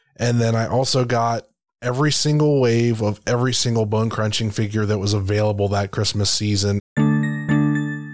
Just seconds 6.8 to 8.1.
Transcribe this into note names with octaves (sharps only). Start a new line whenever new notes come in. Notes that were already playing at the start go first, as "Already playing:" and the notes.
D3 A3 D4 A6
A#6
D3 A3 D4 A6
A6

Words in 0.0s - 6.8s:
And then I also got every single wave of every single bone crunching figure that was available that Christmas season.